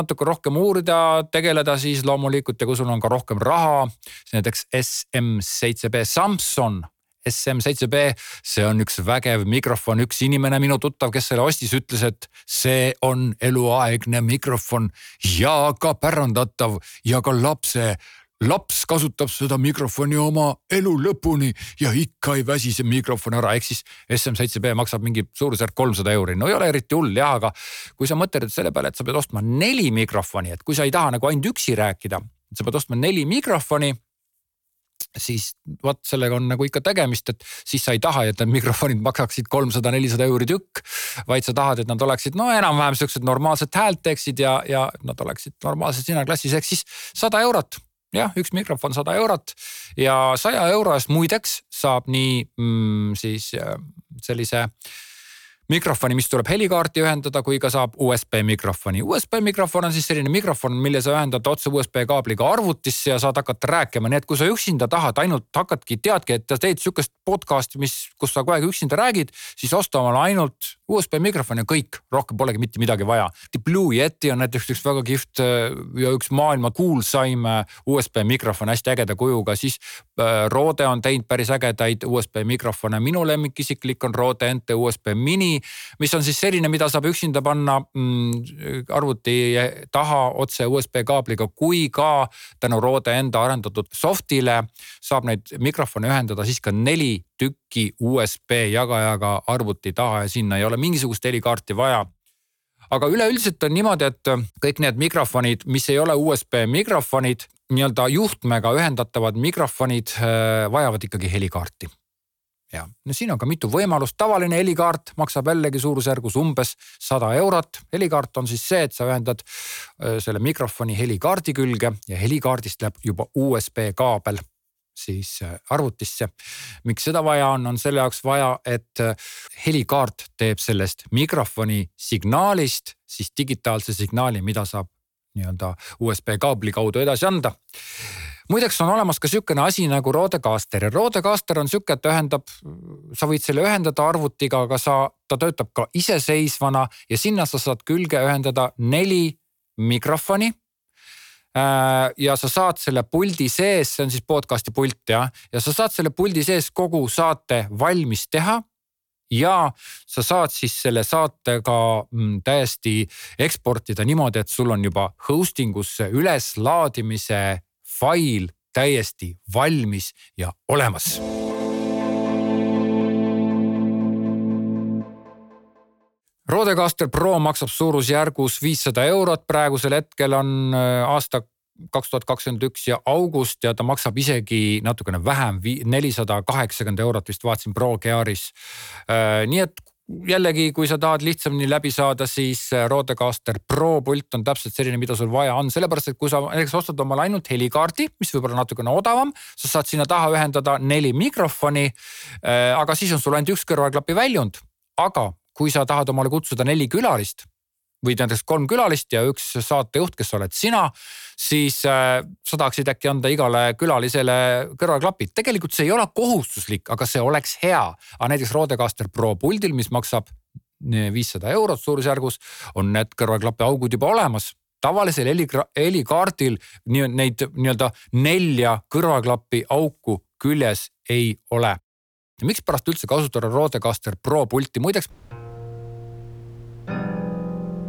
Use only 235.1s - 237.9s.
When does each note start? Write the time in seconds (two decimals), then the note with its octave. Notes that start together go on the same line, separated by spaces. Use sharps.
235.31 A#2
236.87 F1 G3 B3 G#4 D#6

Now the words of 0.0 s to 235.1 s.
natuke rohkem uurida, tegeleda, siis loomulikult ja kui sul on ka rohkem raha, näiteks SM7B Samson SM7B, see on üks vägev mikrofon, üks inimene, minu tuttav, kes selle ostis, ütles, et see on eluaegne mikrofon ja ka pärandatav ja ka lapse laps kasutab seda mikrofoni oma elu lõpuni ja ikka ei väsi see mikrofon ära, ehk siis SM7B maksab mingi suurusjärk kolmsada euri, no ei ole eriti hull jah, aga kui sa mõtled selle peale, et sa pead ostma neli mikrofoni, et kui sa ei taha nagu ainult üksi rääkida, sa pead ostma neli mikrofoni siis vot sellega on nagu ikka tegemist, et siis sa ei taha, et need mikrofonid maksaksid kolmsada, nelisada euri tükk. vaid sa tahad, et nad oleksid no enam-vähem siuksed normaalset häält teeksid ja, ja nad oleksid normaalses hinnaklassis, ehk siis sada eurot jah, üks mikrofon sada eurot ja saja euro eest muideks saab nii mm, siis äh, sellise äh, mikrofoni, mis tuleb helikaarti ühendada, kui ka saab USB mikrofoni. USB mikrofon on siis selline mikrofon, mille sa ühendad otse USB kaabliga arvutisse ja saad hakata rääkima, nii et kui sa üksinda tahad, ainult hakkadki, teadki, et teed sihukest podcast'i, mis, kus sa kogu aeg üksinda räägid, siis osta omale ainult USB mikrofon ja kõik, rohkem polegi mitte midagi vaja. Blue Yeti on näiteks üks väga kihvt äh, ja üks maailma kuulsaim äh, USB mikrofon hästi ägeda kujuga, siis äh, Rode on teinud päris ägedaid USB mikrofone. minu lemmik isiklik on Rode NT USB mini, mis on siis selline, mida saab üksinda panna mm, arvuti taha otse USB kaabliga, kui ka tänu Rode enda arendatud soft'ile saab neid mikrofone ühendada siis ka neli tükki USB jagajaga arvuti taha ja sinna ei ole mingisugust helikaarti vaja aga üleüldiselt on niimoodi, et kõik need mikrofonid, mis ei ole USB mikrofonid, nii-öelda juhtmega ühendatavad mikrofonid äh, vajavad ikkagi helikaarti. ja no siin on ka mitu võimalust, tavaline helikaart maksab jällegi suurusjärgus umbes sada eurot. helikaart on siis see, et sa ühendad äh, selle mikrofoni helikaardi külge ja helikaardist läheb juba USB kaabel siis äh, arvutisse. miks seda vaja on, on selle jaoks vaja, et äh, helikaart teeb sellest mikrofoni signaalist siis digitaalse signaali, mida saab nii-öelda USB kaabli kaudu edasi anda. Muideks on olemas ka sihukene asi nagu Rodecaster ja Rodecaster on sihuke, et ühendab, sa võid selle ühendada arvutiga, aga sa, ta töötab ka iseseisvana ja sinna sa saad külge ühendada neli mikrofoni ja sa saad selle puldi sees, see on siis podcast'i pult jah, ja sa saad selle puldi sees kogu saate valmis teha. Ja sa saad siis selle saate ka mm, täiesti eksportida niimoodi, et sul on juba hosting usse üleslaadimise fail täiesti valmis ja olemas Rodecaster Pro maksab suurusjärgus viissada eurot, praegusel hetkel on äh, aasta kaks tuhat kakskümmend üks ja august ja ta maksab isegi natukene vähem, nelisada kaheksakümmend eurot vist vaatasin Pro Gearis. Äh, nii et jällegi, kui sa tahad lihtsamini läbi saada, siis äh, Rodecaster Pro pult on täpselt selline, mida sul vaja on, sellepärast et kui sa näiteks ostad omale ainult helikaardi, mis võib olla natukene odavam, sa saad sinna taha ühendada neli mikrofoni. aga siis on sul ainult üks kõrvaklapi väljund, aga kui sa tahad omale kutsuda neli külalist või näiteks kolm külalist ja üks saatejuht, kes oled sina, siis äh, sa tahaksid äkki anda igale külalisele kõrvaklapid. tegelikult see ei ole kohustuslik, aga see oleks hea. aga näiteks Rodecaster Pro puldil, mis maksab viissada eurot suurusjärgus, on need kõrvaklapi augud juba olemas tavalisel heli, helikaardil neid nii-öelda nelja kõrvaklapi auku küljes ei ole ja mikspärast üldse kasutada Rodecaster Pro pulti, muideks